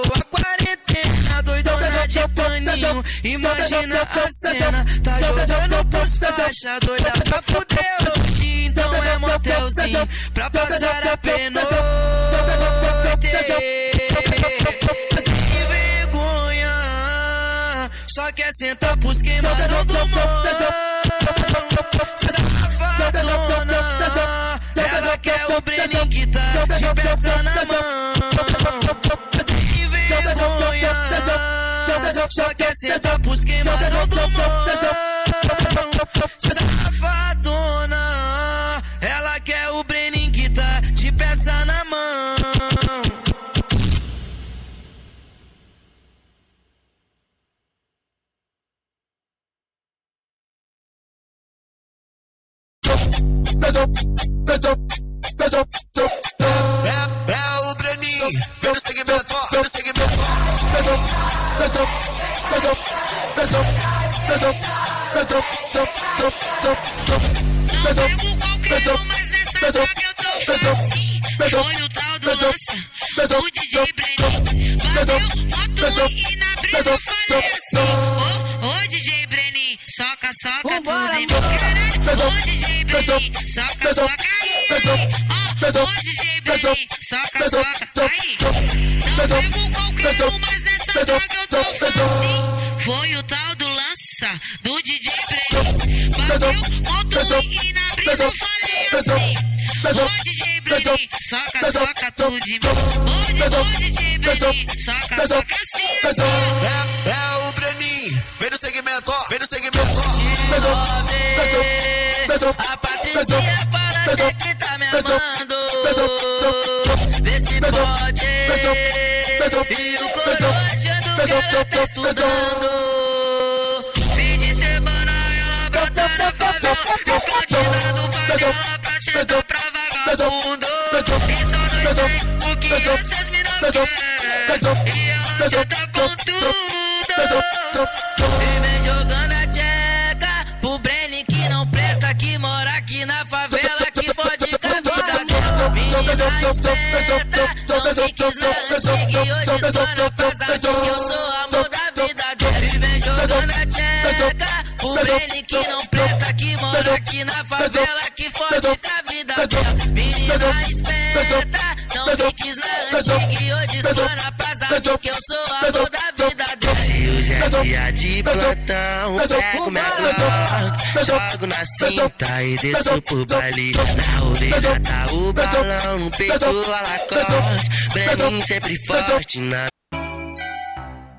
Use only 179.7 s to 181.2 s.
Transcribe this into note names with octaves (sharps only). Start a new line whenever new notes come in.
D#2 C#4 E4 D7 D#7
F#5 G5 B6
C2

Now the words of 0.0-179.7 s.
a quarentena, doidona de paninho. Imagina a cena, tá jogando pros faixa, doida pra fuder hoje. Então é motelzinho, pra passar a penoite. Sem vergonha, só quer sentar pros queimadão do mão. Safadona, ela quer o Breninho que tá de peça na mão. Só quer sentar pros queimadão do mão. Safadona, ela quer o Breninho que tá de peça na mão. Let's go, let's go, Breninho, vem no segmento, vem no segmento. Tô. Foi o tal do lança, o DJ Brenin. Bateu moto e na brisa eu falei assim. Ô, ô DJ Brenin, soca, soca tudo em mim, caralho. Ô DJ Brenin, soca, soca aí. Ó, ô DJ Brenin, soca, soca. Não pego qualquer um, mas nessa droga eu tô assim. Foi o tal do lança, do DJ Brenin. Bateu moto e na brisa eu falei assim. Ô DJ Brenin, soca, soca tudo de mim. Ô, DJ Brenin, soca, soca assim, assim. É, é o Breninho, vem no segmento, vem no segmento. De nove, a Patricinha para que tá me amando. Vê se pode. E o corochando que ela tá estudando. Fim de semana ela brota na favela. Escondida do pai dela pra sentar pra vagabundo. E só nós tem o que essas minas querem. E ela já tá com tudo. E vem jogando a tcheca pro Brenny que não presta, que mora aqui na eu sou amor da vida dela. E vem jogando a pro Brenny que não presta, que mora aqui na favela, que fode com vida não me quis na antiga e hoje estou na pasada, que eu sou amor da vida dela. É dia de plantão, pego minha Glock, jogo na cinta e desço pro baile. Na orelha tá o balão, no peito a lacoste. Breninho sempre forte, na